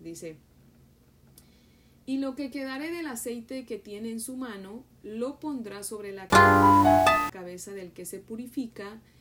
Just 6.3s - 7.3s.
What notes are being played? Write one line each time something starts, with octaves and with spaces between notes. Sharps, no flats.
G2 D4 F4 G4 G#4 C6
B5
E5 F#5 G#5
A5 D#6 B6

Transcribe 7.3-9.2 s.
cabeza del que se purifica,